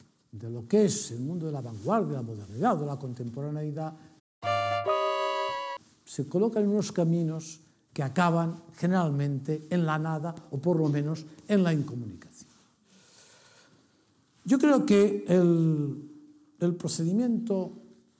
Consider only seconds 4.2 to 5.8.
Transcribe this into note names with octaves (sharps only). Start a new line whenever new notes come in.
G#2 D5 F5
G4 C#5 D#5 B5 D#6